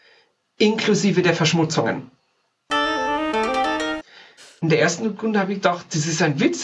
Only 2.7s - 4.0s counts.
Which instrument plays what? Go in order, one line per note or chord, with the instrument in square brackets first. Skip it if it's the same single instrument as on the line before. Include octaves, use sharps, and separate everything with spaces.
[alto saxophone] D4 [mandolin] A4
[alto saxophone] D#4
C4
D4
D#4
[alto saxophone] A3 [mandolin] A4
[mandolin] G4
[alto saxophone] C4
[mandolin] G4
[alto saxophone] D#4 [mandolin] A4
[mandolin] A#4